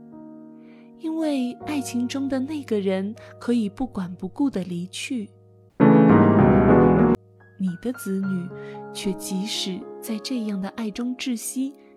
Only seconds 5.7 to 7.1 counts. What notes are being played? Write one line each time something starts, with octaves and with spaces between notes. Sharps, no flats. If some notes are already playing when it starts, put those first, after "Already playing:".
C#3 E3 A3 D4
G#2 E3 G3 A#3 D#4
C#2 B2 G3
E3 G#3 B3 D4 F#4
F#3 A#3